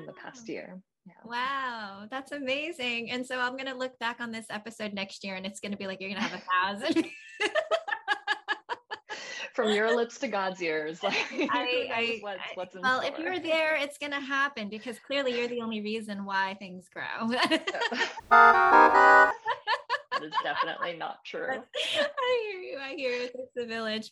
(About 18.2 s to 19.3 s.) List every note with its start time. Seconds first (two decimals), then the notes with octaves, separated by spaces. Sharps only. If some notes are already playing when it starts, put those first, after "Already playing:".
18.31 A#3 G#4 F5 F#5 A5 D#6
18.53 F#4 G5
18.72 B3 D#4 G4 A#4 C5 G#5
18.94 C#4 G4 B4 D#5 B5 F#6